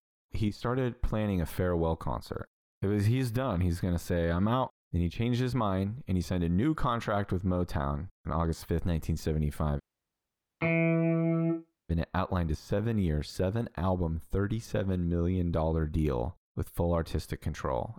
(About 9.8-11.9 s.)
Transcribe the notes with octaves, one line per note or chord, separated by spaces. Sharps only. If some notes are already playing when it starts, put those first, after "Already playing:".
E3